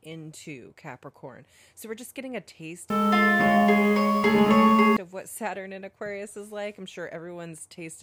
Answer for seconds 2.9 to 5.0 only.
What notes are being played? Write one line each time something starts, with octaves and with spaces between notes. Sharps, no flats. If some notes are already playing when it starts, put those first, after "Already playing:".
Already playing: G#3 A4
F4
G#3 C#5
G#4
C#5
A3 G#4
G#3
A3 C#5
G#4